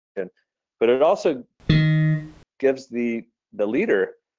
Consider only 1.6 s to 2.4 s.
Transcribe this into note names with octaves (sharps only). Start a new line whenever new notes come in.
D#3